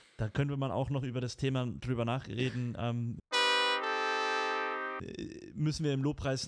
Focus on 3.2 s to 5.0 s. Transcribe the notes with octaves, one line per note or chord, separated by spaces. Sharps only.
C4 D#4 G4 B4
A4